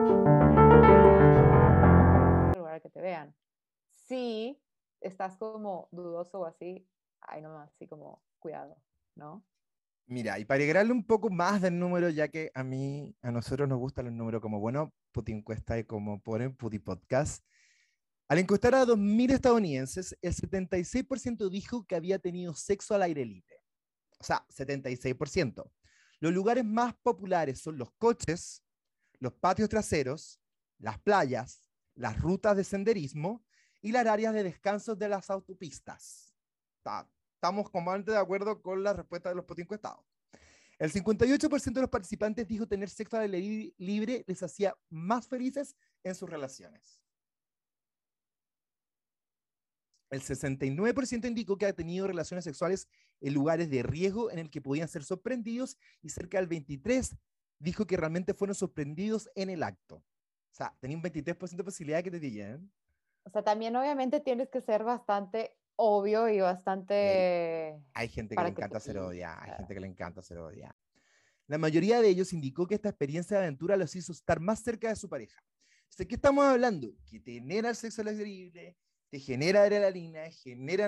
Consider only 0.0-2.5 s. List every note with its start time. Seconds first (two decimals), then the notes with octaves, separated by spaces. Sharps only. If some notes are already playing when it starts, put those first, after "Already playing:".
Already playing: A#3 A4
0.09 G3
0.26 D3
0.41 D2
0.57 D2 A4
0.71 D2 A#4
0.83 G3 A4
1.05 G3
1.20 D3
1.36 F1
1.53 F1
1.68 F1
1.83 F2
2.00 F2
2.15 F2